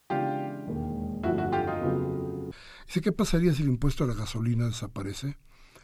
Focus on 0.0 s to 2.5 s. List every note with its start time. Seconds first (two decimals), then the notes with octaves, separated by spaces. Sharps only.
0.10 C#3 E3 G#3 B3 D4 F4 G4
0.67 E1 D#2 D#3 G#3
1.23 G1 F2 D3 F3 A3 E4 F#4
1.38 E4 F#4
1.52 F4 G4
1.67 D#4 F4
1.81 F2 C#3 F#3 B3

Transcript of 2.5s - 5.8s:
Dice, ¿qué pasaría si el impuesto a la gasolina desaparece?